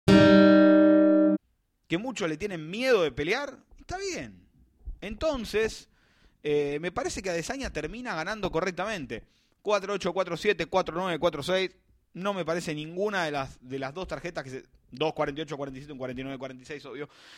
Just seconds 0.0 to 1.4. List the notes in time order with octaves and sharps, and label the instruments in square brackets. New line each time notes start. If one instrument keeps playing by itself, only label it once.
[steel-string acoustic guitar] G3 D#4